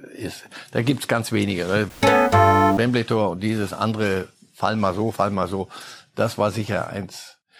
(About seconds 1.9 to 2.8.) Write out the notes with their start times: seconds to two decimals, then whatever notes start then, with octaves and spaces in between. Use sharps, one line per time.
2.03 B3 C#4 A4 G#5
2.32 G2 F4 A4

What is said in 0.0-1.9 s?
ist. Da gibt's ganz wenige.